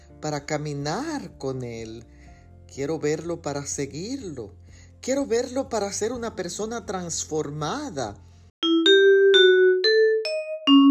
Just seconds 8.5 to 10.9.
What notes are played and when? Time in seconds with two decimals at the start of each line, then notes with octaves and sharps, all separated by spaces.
8.63 E4
8.86 G4
9.34 F#4
9.84 A4
10.25 D#5
10.67 C#4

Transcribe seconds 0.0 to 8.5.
para caminar con él. Quiero verlo para seguirlo. Quiero verlo para ser una persona transformada.